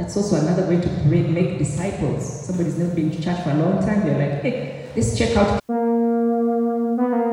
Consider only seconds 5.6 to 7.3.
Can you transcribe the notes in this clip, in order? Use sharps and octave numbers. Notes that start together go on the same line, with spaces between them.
A#3
B3
A#3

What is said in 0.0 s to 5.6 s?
That's also another way to make disciples. Somebody's not been to church for a long time, they're like, hey, let's check out